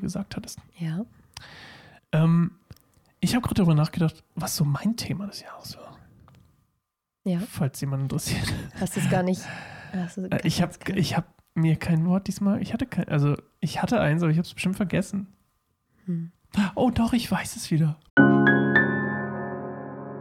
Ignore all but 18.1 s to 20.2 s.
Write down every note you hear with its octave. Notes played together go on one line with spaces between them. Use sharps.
C#3 G#3 C#4 F4 F#6
G#6
A6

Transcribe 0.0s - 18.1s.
gesagt hattest. Ja. Ähm, ich habe gerade darüber nachgedacht, was so mein Thema des Jahres war, Ja. falls jemand interessiert. Hast du es gar nicht. Hast du Äh, ich habe ich hab mir kein Wort diesmal. Ich hatte kein, also ich hatte eins, aber ich habe es bestimmt vergessen. Hm. Oh doch, ich weiß es wieder.